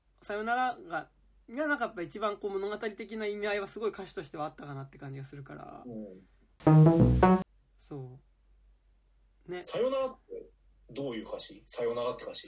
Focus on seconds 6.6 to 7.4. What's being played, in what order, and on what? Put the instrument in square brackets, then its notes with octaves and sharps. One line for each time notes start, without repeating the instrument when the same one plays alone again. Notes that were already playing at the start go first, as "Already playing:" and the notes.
[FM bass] D#3
E3
B1
F#3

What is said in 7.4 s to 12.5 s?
そう。ね。さよならってどういう歌詞？さよならって歌詞？